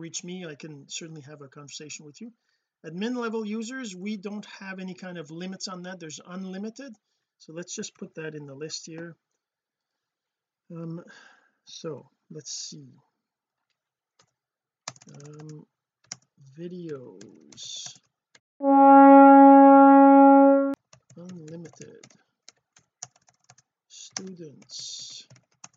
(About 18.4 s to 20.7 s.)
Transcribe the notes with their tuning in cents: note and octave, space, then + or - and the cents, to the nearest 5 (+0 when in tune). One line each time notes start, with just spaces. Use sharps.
C#4 -10